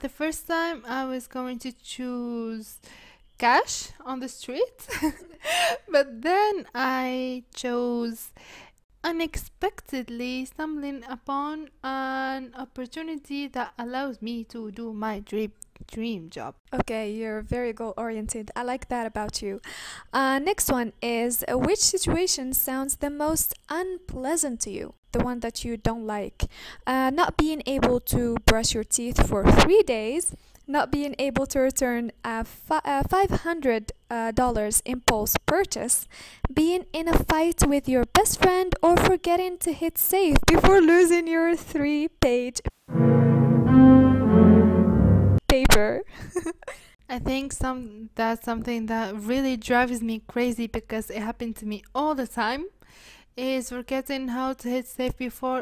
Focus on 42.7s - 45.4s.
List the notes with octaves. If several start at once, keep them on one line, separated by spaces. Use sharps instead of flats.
A2 C#3 E3 A#3
G1 D2 C4
F2 F3 F#3 G#3 A3
F#1 C#2 G2 F3